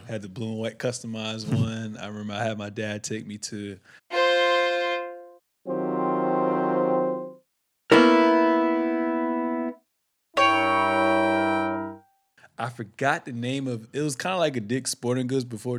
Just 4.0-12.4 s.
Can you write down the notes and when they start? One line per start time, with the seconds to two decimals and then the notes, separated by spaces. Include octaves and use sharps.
4.11 F4 C5
5.67 D#3 F#3 C4 F4 G4 C5
7.92 A#3 B3 C#4 E4 A#4
10.37 G2 E4 A#4 C#5 G5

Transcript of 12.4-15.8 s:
I forgot the name of, it was kind of like a Dick's Sporting Goods before